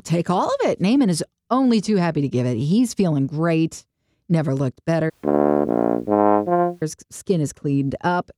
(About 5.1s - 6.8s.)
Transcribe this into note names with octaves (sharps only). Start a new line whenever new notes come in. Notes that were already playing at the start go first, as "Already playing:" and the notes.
D2
A#1
G#2
F3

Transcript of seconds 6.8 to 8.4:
His skin is cleaned up.